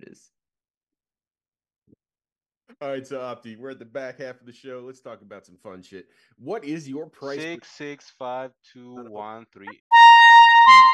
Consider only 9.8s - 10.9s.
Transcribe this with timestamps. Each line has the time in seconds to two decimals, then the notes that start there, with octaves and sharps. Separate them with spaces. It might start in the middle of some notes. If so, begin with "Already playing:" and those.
9.92 A#5
10.67 C6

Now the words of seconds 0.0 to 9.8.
it is. All right, so Opti, we're at the back half of the show. Let's talk about some fun shit. What is your price? Six six five two oh. one three